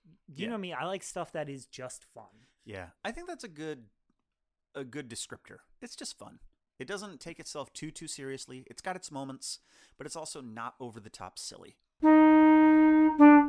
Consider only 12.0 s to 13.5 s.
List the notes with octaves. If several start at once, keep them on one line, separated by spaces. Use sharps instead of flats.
D#4
D4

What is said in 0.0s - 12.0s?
You Yeah. know me. I like stuff that is just fun. Yeah, I think that's a good a good descriptor. It's just fun. It doesn't take itself too too seriously. It's got its moments, but it's also not over the top silly.